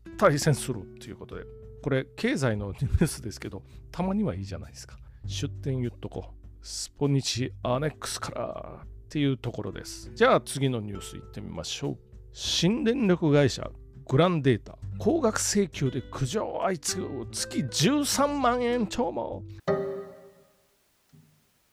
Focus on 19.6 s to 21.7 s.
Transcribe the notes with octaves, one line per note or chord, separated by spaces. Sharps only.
G3 C#4 D#5